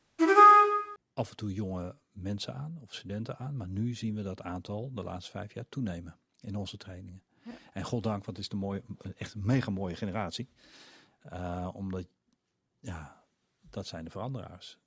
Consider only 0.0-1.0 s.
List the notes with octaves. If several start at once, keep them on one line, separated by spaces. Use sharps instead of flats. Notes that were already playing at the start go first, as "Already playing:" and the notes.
E4
G4
G#4